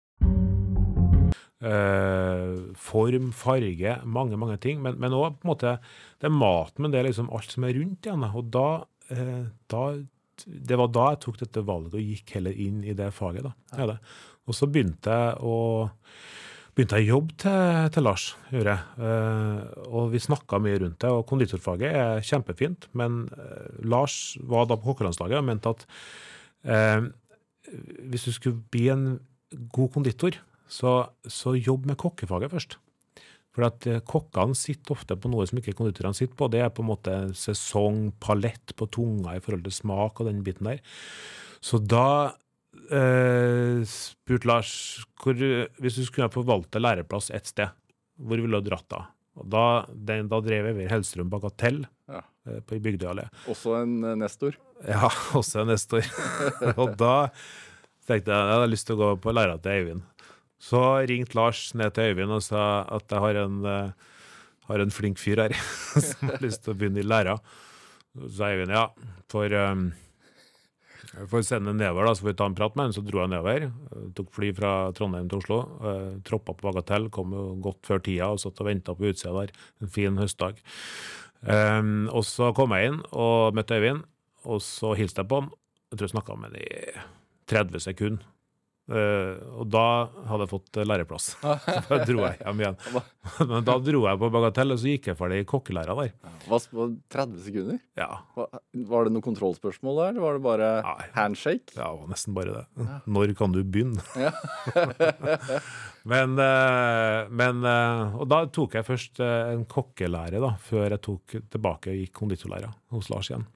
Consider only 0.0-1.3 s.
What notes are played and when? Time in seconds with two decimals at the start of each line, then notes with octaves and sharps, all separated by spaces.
0.21 G2 F#3
0.76 F#1
0.97 F2 F3
1.13 C#3